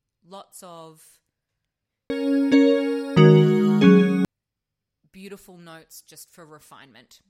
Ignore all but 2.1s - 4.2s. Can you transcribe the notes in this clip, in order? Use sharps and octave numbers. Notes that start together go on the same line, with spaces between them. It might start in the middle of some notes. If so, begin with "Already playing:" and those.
Already playing: C#4 A#4 C#5
C#4 A#4 C#5
D#3 G#3 F#4 A#4
F#3 C#4 G#4